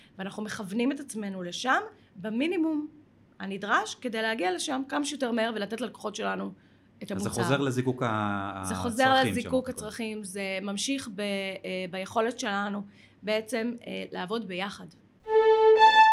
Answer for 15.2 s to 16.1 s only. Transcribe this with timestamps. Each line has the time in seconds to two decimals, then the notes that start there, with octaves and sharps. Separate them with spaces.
15.31 A4
15.78 A5